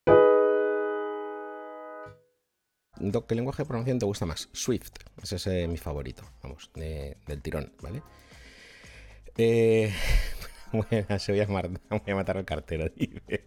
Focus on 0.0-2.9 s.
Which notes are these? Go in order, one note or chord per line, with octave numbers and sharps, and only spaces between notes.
D#4 G#4 B4